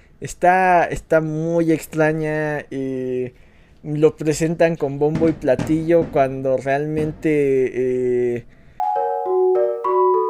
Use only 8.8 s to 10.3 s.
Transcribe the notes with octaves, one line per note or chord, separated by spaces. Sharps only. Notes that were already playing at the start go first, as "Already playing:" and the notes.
Already playing: F#5 G#5
A#4 C#5
F#4
A#4 D5
F#4 B5 C#6
A4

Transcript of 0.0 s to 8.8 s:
está, está muy extraña. Eh, lo presentan con bombo y platillo cuando realmente